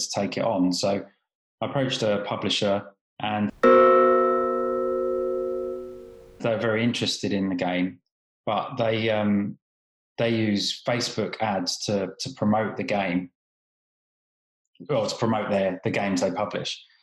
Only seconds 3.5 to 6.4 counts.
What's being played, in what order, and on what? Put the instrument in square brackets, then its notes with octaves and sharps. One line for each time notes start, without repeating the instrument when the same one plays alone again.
[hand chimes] B3 F#4 A#4 C5 E6 A#6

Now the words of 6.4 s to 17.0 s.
they're very interested in the game, but they, um, they use Facebook ads to, to promote the game or to promote their, the games they publish.